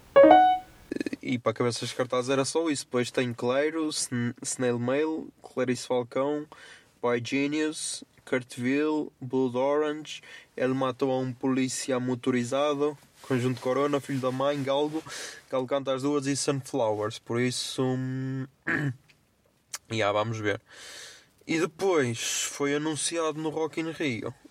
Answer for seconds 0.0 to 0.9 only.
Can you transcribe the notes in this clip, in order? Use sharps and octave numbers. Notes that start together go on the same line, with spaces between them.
C#5
D#4
F#5